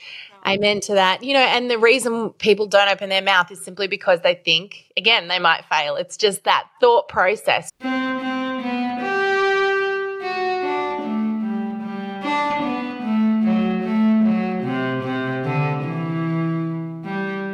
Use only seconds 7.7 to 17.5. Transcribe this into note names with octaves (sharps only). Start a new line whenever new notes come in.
C4
C4
B3
G4
F#4
D4
A3
G3
G3
D4
B3
A3
F#3
A3
F#3
C3
C3
D3
E3
G3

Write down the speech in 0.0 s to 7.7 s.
Amen to that. You know, and the reason people don't open their mouth is simply because they think again they might fail. It's just that thought process.